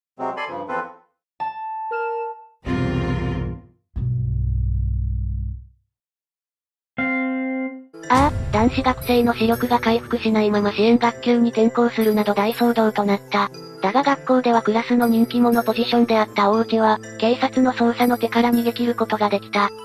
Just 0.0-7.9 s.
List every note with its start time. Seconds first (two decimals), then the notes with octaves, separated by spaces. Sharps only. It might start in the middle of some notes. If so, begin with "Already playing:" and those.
0.19 C3 F#3 G#3 C4
0.37 A4 D5 G#5 B5 C6
0.48 G2 C#3 F3
0.68 E2 F3 C4 F4 A4 B4
1.40 A5
1.91 A#4 F6 E7
2.66 B1 E2 G2 C3 C4 F4 A#4
3.96 B1 G2
6.98 C4 F5